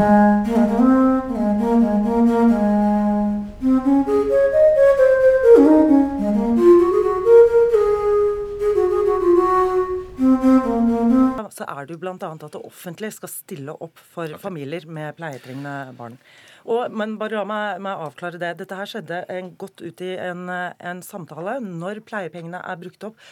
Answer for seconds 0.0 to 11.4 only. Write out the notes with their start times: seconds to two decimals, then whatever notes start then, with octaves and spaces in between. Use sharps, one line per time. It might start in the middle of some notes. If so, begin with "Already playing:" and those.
Already playing: G#3
0.45 A#3
0.56 G#3
0.68 A#3
0.79 C4
1.28 A#3
1.36 G#3
1.58 A#3
1.80 G#3
2.03 A#3
2.26 A#3
2.49 G#3
3.62 C4
3.85 C#4
4.07 G#4
4.30 C#5
4.52 D#5
4.75 C#5
4.98 C5
5.20 C5
5.43 A#4
5.56 C#4
5.65 D#4
5.88 C#4
6.19 G#3
6.34 A#3
6.56 F4
6.79 F#4
6.92 G#4
7.02 F#4
7.24 A#4
7.47 A#4
7.69 A#4
7.74 G#4
8.60 G#4
8.75 F#4
8.90 G#4
9.06 F#4
9.20 F4
9.35 F#4
10.19 C4
10.41 C4
10.63 A#3
10.87 A#3
11.09 C4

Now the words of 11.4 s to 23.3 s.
av, så er det jo bl.a. at det offentlige skal stille opp for familier med pleietrengende barn. Og, men bare la meg, meg, avklare det. Dette her skjedde en, godt ut i en, en, samtale når pleiepengene er brukt opp.